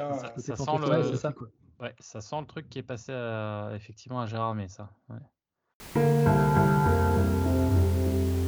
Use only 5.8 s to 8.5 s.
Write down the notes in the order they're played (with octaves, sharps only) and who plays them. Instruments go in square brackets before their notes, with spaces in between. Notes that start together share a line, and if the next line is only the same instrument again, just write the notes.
[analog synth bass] D3 [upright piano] A#3
[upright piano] C2
C2
[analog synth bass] F2 [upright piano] A#3
[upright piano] C2
C3
[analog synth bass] G2
[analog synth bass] F2 [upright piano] G3
[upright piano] G3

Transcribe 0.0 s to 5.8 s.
Hein. Ça, sent le... ça. Ouais, ça sent le truc qui est passé effectivement à Gérard May, ça. Ouais.